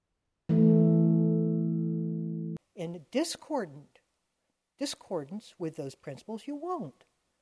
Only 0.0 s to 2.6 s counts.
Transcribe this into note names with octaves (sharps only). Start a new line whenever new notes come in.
E3 A3